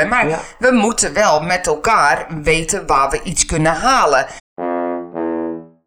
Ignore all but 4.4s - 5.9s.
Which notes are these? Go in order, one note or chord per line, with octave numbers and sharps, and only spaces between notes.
F2
E2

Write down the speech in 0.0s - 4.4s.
Maar Ja. we moeten wel met elkaar weten waar we iets kunnen halen.